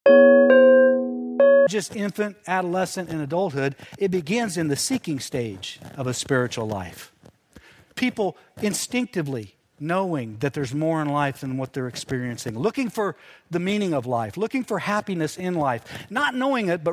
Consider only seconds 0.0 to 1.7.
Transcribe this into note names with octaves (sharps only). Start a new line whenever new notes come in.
B3 E4 G#4 C#5
C5
C#5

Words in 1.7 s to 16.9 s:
just infant, adolescent, and adulthood, it begins in the seeking stage of a spiritual life. People instinctively knowing that there's more in life than what they're experiencing, looking for the meaning of life, looking for happiness in life, not knowing it, but